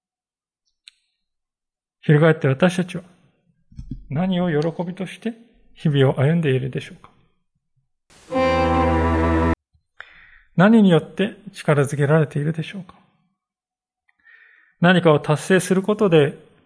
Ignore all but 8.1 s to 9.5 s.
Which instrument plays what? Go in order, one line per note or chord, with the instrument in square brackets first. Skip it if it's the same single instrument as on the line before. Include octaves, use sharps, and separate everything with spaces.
[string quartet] E2 E3 C4